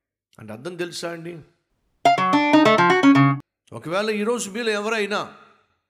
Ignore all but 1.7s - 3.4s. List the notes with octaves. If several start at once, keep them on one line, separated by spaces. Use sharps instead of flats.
F5
F#3
D4
D#4
A3
F3
F#4
C#4
C#3